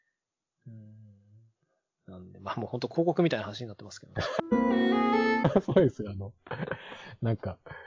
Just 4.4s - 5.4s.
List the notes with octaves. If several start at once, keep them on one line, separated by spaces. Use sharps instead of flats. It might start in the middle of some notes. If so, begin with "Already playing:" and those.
Already playing: E4
A#3 C4 B4
F#4
G#4
A4